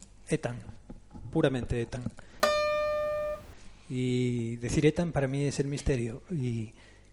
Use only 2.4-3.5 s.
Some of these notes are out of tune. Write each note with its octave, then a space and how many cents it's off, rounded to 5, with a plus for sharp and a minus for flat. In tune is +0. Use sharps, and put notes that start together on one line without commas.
D5 +40